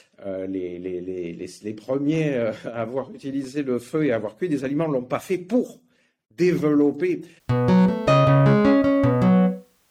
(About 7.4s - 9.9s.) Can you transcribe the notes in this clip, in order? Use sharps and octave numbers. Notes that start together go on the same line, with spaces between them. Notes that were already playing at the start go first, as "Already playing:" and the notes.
B2
F#3
A3
C#3 D#5
C#3
G#3
C#4
C#4
B2
F#3